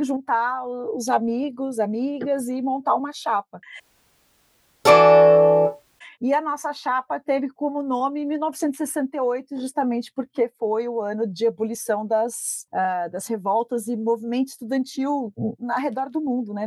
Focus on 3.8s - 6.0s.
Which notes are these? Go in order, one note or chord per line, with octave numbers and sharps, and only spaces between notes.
E3 D4 F#4 A4